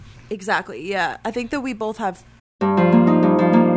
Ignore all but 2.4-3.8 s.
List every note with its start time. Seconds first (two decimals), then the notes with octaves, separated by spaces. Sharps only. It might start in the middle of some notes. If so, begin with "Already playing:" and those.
2.61 G2
2.77 F3
2.92 A#3
3.07 D#4
3.23 G2
3.39 F3
3.53 A#3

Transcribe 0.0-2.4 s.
Exactly. Yeah. I think that we both have